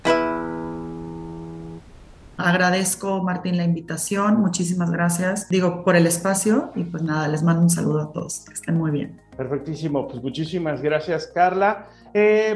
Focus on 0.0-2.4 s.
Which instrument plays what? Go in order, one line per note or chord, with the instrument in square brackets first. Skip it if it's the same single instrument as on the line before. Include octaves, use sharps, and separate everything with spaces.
[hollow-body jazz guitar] E2 E4 B4 E5